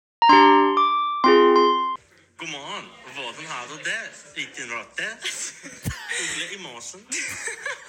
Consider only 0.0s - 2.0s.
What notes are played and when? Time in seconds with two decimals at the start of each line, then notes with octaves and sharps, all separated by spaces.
0.22 A#5
0.29 D4 G4 C6
0.77 D6
1.24 C4 F4 G#4 C6
1.56 C6